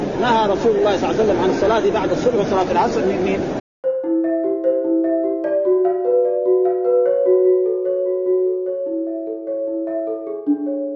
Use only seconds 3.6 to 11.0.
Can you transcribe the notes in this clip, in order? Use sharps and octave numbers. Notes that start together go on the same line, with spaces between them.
C5
E4
E5
G4
C5
E4
E5
G4
D5
F#4
F5
B4
D5
F#4
F5
B4
C#5
F#4
F#4
A4
C#5
F#4
F#4
A4
C#5
E4
E5
A4
C#5
E4
E5
A4
G#4
D4
C#5